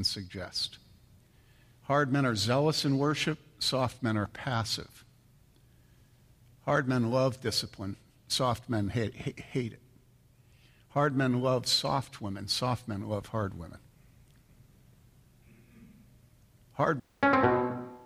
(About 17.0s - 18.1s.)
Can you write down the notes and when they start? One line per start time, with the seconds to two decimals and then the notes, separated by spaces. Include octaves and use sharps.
17.23 C#4
17.33 C4
17.43 B2